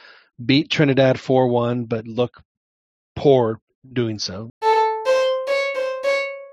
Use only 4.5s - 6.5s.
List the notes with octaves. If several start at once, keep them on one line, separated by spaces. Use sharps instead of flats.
A4
C5
C#5
C5
C#5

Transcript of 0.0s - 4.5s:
Beat Trinidad 4-1, but look poor doing so.